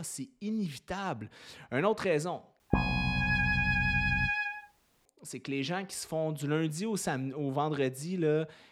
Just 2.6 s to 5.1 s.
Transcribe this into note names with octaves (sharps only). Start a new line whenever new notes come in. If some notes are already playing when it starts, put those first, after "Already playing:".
F1 B1 G#5